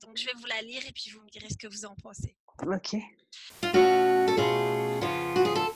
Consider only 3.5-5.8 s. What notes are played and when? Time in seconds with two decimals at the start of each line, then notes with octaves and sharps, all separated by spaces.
3.63 F4
3.73 B2 A3 C#4 F4 F#4
4.28 A4
4.37 B2 A3 C#4 F4 G#4
5.01 F2 C#3 F3 B3 F4
5.36 F#4
5.45 G#4
5.55 A4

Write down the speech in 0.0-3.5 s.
Donc je vais vous la lire et puis vous me direz ce que vous en pensez. Ok.